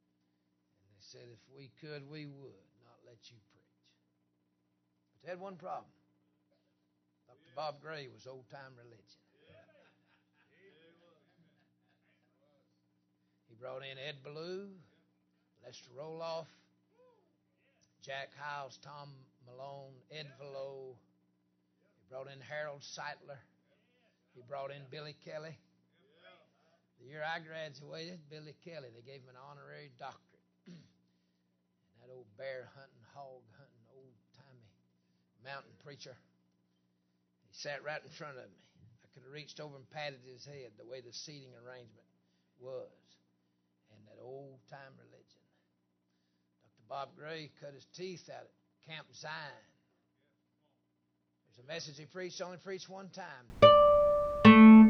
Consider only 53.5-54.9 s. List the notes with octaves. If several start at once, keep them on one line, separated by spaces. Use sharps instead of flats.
D5
A3